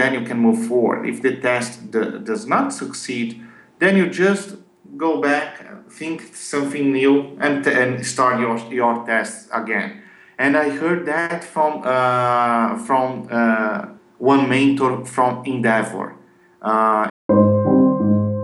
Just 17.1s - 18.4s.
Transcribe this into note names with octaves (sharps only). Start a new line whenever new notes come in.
G#2 C5
D#3 G3 C4
G#2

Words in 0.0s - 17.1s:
then you can move forward. If the test d- does not succeed, then you just go back, think something new, and, and start your, your test again. And I heard that from uh, from uh, one mentor from Endeavor. Uh,